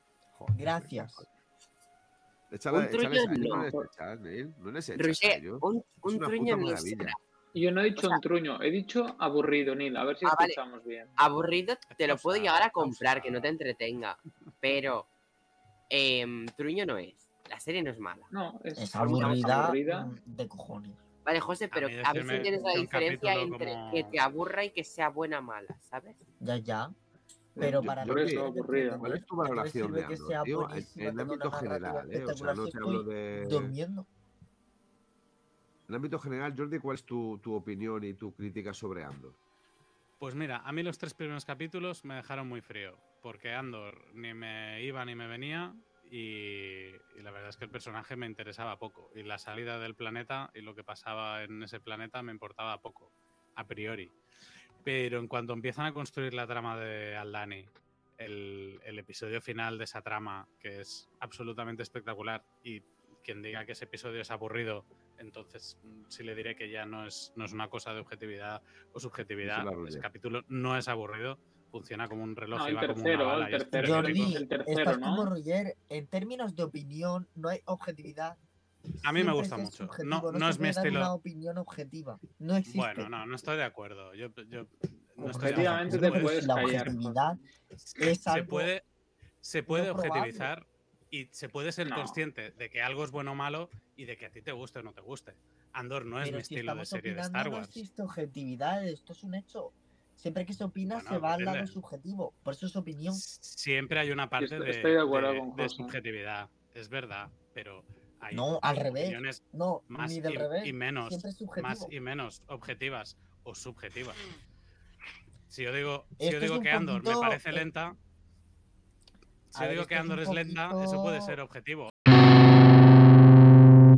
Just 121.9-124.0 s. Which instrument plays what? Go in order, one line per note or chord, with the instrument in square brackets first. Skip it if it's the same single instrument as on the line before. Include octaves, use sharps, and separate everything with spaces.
[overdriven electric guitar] C3 F#4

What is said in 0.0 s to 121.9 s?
coñazo. Gracias. Échale, Un truño no no. les no les Roger, un, Es truño no. Yo no he dicho O sea- un truño, he dicho aburrido, Neil. A ver si Ah, vale. escuchamos bien. Aburrido te lo puedo llegar a comprar, que no te entretenga. Pero em, truño no es. La serie no es mala. No, es, Es aburrida. aburrida aburrida. de cojones. Vale, José, pero a ver si entiendes la diferencia entre como- que te aburra y que sea buena mala, ¿sabes? Ya, ya. Pero Yo- para yo que ¿Cuál es tu ¿a qué le valoración de Andor? En, tenga ámbito general, ¿eh? O sea, no te hablo de... Durmiendo. En ámbito general, Jordi, ¿cuál es tu, tu opinión y tu crítica sobre Andor? Pues mira, a mí los tres primeros capítulos me dejaron muy frío, porque Andor ni me iba ni me venía y, y la verdad es que el personaje me interesaba poco y la salida del planeta y lo que pasaba en ese planeta me importaba poco, a priori. Pero en cuanto empiezan a construir la trama de Aldani, el, el episodio final de esa trama, que es absolutamente espectacular, y quien diga que ese episodio es aburrido, entonces mm, sí le diré que ya no es, no es una cosa de objetividad o subjetividad. Ese capítulo no es aburrido, funciona como un reloj No, y el va como una tercero, bala. el y es tercero. Jordi, el tercero, estás ¿no? como Roger. En términos de opinión, no hay objetividad. A mí me gusta es mucho. No, no se es mi puede dar estilo. una opinión objetiva. No existe. Bueno, no, no estoy de acuerdo. Yo, yo no estoy de Objetivamente acuerdo. te Se puedes la callar. objetividad es se algo puede, se puede no probable. objetivizar y se puede ser No. consciente de que algo es bueno o malo y de que a ti te guste o no te guste. Andor no es pero mi si estilo de estamos serie de opinando, Star No Wars. existe objetividad, esto es un hecho. Siempre que se opina Bueno, se va al lado subjetivo. Por eso es opinión. Siempre hay una parte Estoy- de, estoy de acuerdo de- con de subjetividad, es verdad, pero hay No, al revés. No, más ni del y, revés. y menos, más y menos objetivas o subjetivas. Si yo digo, si Esto yo digo que Andor me parece eh, lenta, si yo digo que Andor es lenta, eso puede ser objetivo.